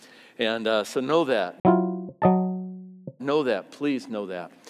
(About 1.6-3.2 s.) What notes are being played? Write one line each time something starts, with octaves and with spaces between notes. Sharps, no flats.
F#3 E4 F4
F#3 D#5 A5